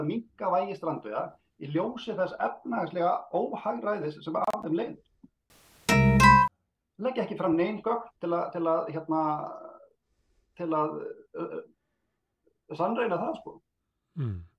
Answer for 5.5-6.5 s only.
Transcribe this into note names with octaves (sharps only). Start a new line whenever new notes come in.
C2 G#3 A#4 E5
C5 B5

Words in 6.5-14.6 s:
Leggja ekki fram neingögg til að, til að, hérna, til að uh, sannreina það sko. Mm.